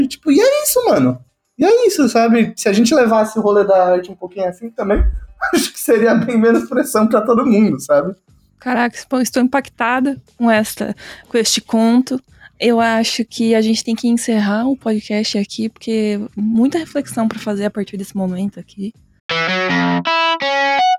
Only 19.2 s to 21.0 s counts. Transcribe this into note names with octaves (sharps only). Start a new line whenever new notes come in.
E3
F#3
F2
E4
C#4
F#5